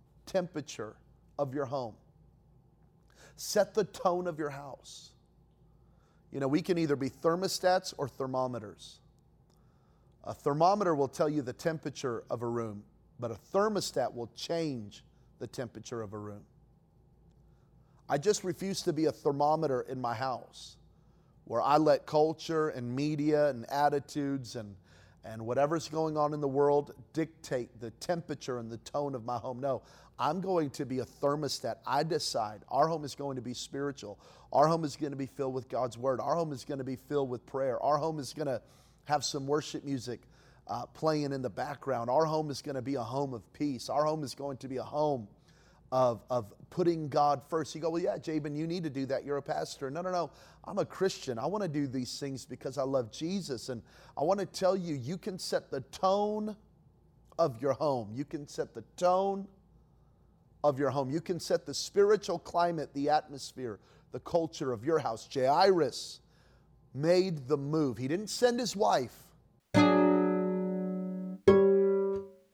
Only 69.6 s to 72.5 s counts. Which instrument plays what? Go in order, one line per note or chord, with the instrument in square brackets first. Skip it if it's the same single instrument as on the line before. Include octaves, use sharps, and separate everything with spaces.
[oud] F#3 D4 G#4
[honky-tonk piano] G3 [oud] C#5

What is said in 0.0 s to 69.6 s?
temperature of your home. Set the tone of your house. You know, we can either be thermostats or thermometers. A thermometer will tell you the temperature of a room, but a thermostat will change the temperature of a room. I just refuse to be a thermometer in my house where I let culture and media and attitudes and, and whatever's going on in the world dictate the temperature and the tone of my home. No, I'm going to be a thermostat. I decide our home is going to be spiritual. Our home is going to be filled with God's word. Our home is going to be filled with prayer. Our home is going to have some worship music uh, playing in the background. Our home is going to be a home of peace. Our home is going to be a home of, of putting God first. You go, well, yeah, Jabin, you need to do that. You're a pastor. No, no, no. I'm a Christian. I want to do these things because I love Jesus. And I want to tell you, you can set the tone of your home. You can set the tone of your home. You can set the spiritual climate, the atmosphere, the culture of your house. Jairus made the move. He didn't send his wife